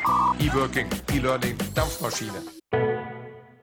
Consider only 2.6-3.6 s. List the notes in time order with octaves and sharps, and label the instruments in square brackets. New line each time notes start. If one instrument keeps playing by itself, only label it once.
[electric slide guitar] B2 B3 [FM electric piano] A3